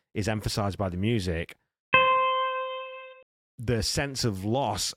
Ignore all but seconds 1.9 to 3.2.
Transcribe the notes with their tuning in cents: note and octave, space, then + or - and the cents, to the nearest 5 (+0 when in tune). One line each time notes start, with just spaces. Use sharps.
C5 -10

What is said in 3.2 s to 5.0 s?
The sense of loss